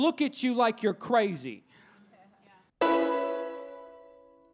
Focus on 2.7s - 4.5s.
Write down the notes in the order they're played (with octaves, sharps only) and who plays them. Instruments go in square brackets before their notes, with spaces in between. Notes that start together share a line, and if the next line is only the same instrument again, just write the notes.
[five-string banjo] C#4 E4 B4 B5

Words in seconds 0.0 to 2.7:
look at you like you're crazy.